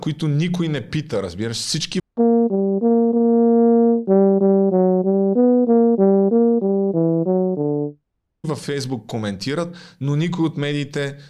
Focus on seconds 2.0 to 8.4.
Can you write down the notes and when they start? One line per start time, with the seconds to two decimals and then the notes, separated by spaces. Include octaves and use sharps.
2.18 A#3
2.50 G3
2.81 A#3
3.13 A#3
4.08 G3
4.40 G3
4.71 F#3
5.04 G3
5.35 B3
5.67 A#3
5.98 G3
6.31 A#3
6.61 G3
6.94 E3
7.26 F#3
7.57 D3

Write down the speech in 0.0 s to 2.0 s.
които никой не пита, разбираш. Всички